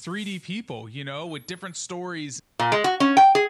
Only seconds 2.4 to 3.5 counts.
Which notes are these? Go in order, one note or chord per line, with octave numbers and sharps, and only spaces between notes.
A#2
G#3
F#4
C#4
G5
G#4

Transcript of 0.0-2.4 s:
3D people, you know, with different stories.